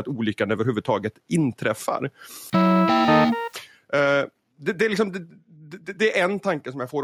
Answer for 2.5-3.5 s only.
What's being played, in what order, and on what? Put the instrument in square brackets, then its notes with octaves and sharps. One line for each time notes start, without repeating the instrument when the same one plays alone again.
[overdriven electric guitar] F#3 [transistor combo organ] E4
[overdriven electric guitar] A#3 G5
[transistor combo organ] D#3 D#4 A4
A#4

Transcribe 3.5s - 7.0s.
Uh, det, det, är liksom, det, det, det, är en tanke som jag får.